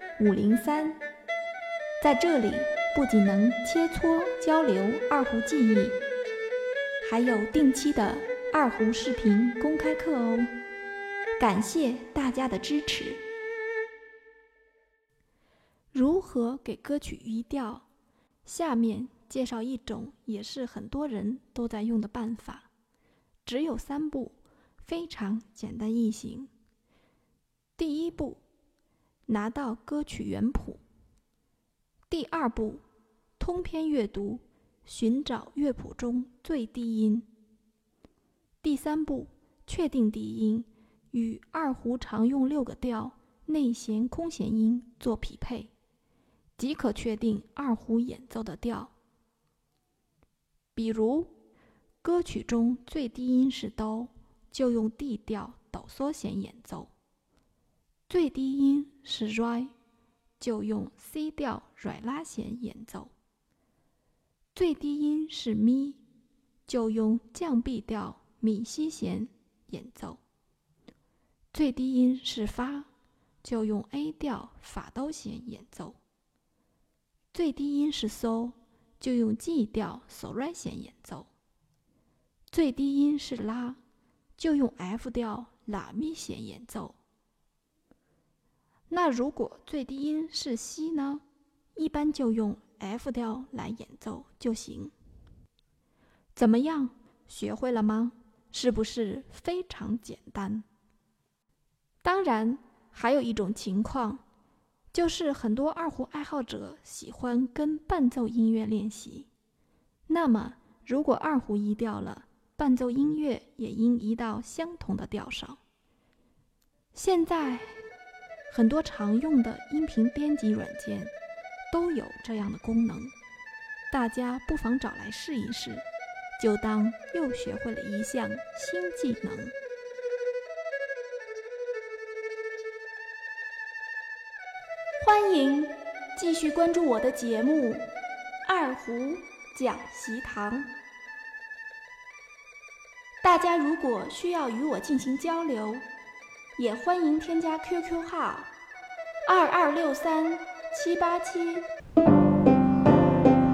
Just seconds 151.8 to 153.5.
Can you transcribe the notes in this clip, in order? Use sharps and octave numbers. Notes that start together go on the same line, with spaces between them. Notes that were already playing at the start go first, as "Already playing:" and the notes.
E4
G1 G2 F3 D4
C4
G1 G2 F3 D4
C4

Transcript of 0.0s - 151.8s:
五零三。在这里，不仅能切磋交流二胡技艺，还有定期的二胡视频公开课哦。感谢大家的支持。如何给歌曲移调？下面介绍一种也是很多人都在用的办法，只有三步，非常简单易行。第一步，拿到歌曲原谱；第二步，通篇阅读，寻找乐谱中最低音；第三步，确定低音，与二胡常用六个调内弦、空弦音做匹配。即可确定二胡演奏的调。比如，歌曲中最低音是哆，就用 D 调哆嗦弦演奏；最低音是 Re，就用 C 调软拉弦演奏；最低音是咪，就用降 B 调咪西弦 演奏；最低音是发，就用 A 调法哆弦演奏。最低音是嗦，就用 G 调嗦来弦演奏；最低音是拉，就用 F 调拉咪弦演奏。那如果最低音是西呢？一般就用 F 调来演奏就行。怎么样？学会了吗？是不是非常简单？当然，还有一种情况。就是很多二胡爱好者喜欢跟伴奏音乐练习，那么如果二胡一调了，伴奏音乐也应移到相同的调上。现在很多常用的音频编辑软件都有这样的功能，大家不妨找来试一试，就当又学会了一项新技能。欢迎继续关注我的节目《二胡讲习堂》。大家如果需要与我进行交流，也欢迎添加 QQ 号 二二六三七八七